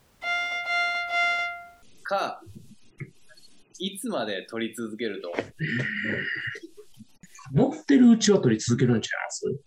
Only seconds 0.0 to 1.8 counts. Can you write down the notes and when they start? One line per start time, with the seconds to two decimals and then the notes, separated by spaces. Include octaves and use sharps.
0.24 F5
0.66 F5
1.10 F5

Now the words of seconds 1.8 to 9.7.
か、いつまで撮り続けると。持ってるうちは取り続けるんじゃないです？